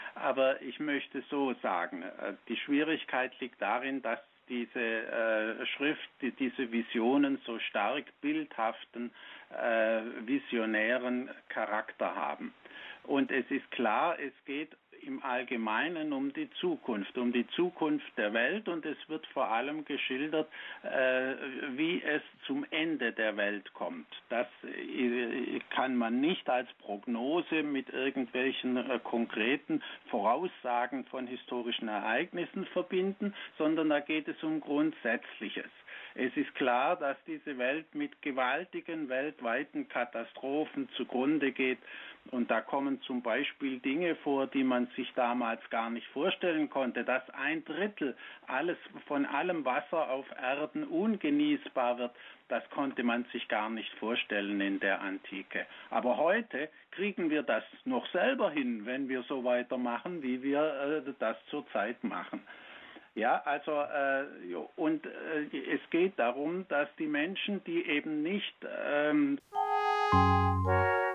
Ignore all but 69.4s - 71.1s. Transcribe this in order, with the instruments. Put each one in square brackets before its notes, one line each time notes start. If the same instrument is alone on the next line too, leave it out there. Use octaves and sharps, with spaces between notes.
[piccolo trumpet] G#4 [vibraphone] F#5 G5 A5
[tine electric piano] F#2 C6 [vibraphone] G5 G#5
[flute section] F#4 A#4 C#5 [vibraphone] G#5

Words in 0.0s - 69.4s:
Aber ich möchte so sagen, äh, die Schwierigkeit liegt darin, dass diese äh, Schrift, die, diese Visionen so stark bildhaften, äh, visionären Charakter haben. Und es ist klar, es geht im Allgemeinen um die Zukunft, um die Zukunft der Welt und es wird vor allem geschildert, äh, wie es zum Ende der Welt kommt. Das äh, kann man nicht als Prognose mit irgendwelchen äh, konkreten Voraussagen von historischen Ereignissen verbinden, sondern da geht es um Grundsätzliches. Es ist klar, dass diese Welt mit gewaltigen weltweiten Katastrophen zugrunde geht. Und da kommen zum Beispiel Dinge vor, die man sich damals gar nicht vorstellen konnte, dass ein Drittel alles, von allem Wasser auf Erden ungenießbar wird. Das konnte man sich gar nicht vorstellen in der Antike. Aber heute kriegen wir das noch selber hin, wenn wir so weitermachen, wie wir äh, das zurzeit machen. Ja, also äh, und äh, es geht darum, dass die Menschen, die eben nicht ähm,